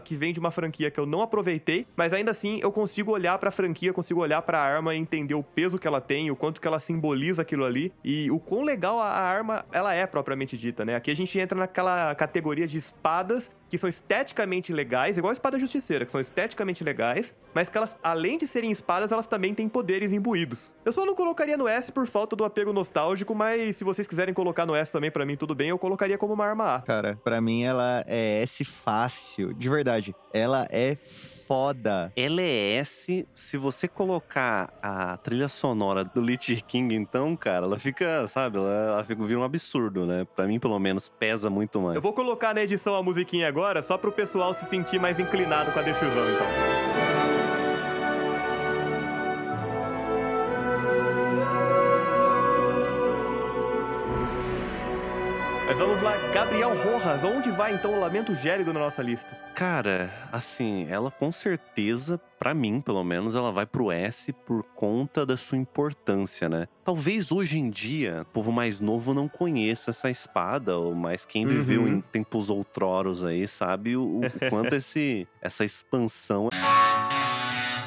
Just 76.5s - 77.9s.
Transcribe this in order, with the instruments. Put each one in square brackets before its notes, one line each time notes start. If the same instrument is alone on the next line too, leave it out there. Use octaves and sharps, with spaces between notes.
[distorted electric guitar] F#2
[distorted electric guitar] A2 [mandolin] C#4 F#4 A4 C#5
[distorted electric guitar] C#3
B2
B2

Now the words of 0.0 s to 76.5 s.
que vem de uma franquia que eu não aproveitei, mas ainda assim eu consigo olhar pra franquia, consigo olhar pra arma e entender o peso que ela tem, o quanto que ela simboliza aquilo ali e o quão legal a a arma ela é propriamente dita, né? Aqui a gente entra naquela categoria de espadas que são esteticamente legais, igual a espada justiceira, que são esteticamente legais, mas que elas, além de serem espadas, elas também têm poderes imbuídos. Eu só não colocaria no S por falta do apego nostálgico, mas se vocês quiserem colocar no S também, pra mim tudo bem, eu colocaria como uma arma A. Cara, pra mim ela é S fácil. De verdade. Ela é foda. Ela é S, se você colocar a trilha sonora do Lich King, então, cara, ela fica, sabe, ela, ela fica, vira um absurdo, né? Pra mim, pelo menos, pesa muito mais. Eu vou colocar na edição a musiquinha agora, só pro pessoal se sentir mais inclinado com a decisão, então. Mas vamos lá, Gabriel Rojas, onde vai então o Lamento Gélido na nossa lista? Cara, assim, ela com certeza, pra mim, pelo menos, ela vai pro S por conta da sua importância, né? Talvez hoje em dia, o povo mais novo não conheça essa espada, ou mais quem viveu Uhum. em tempos outroros aí sabe o, o quanto esse, essa expansão,